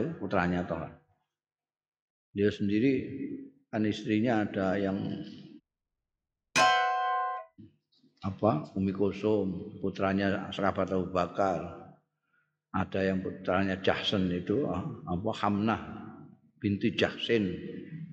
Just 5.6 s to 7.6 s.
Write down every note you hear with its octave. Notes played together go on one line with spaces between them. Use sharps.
B4 C5 E5 F#5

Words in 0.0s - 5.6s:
itu putranya Tolha. Dia sendiri kan istrinya ada yang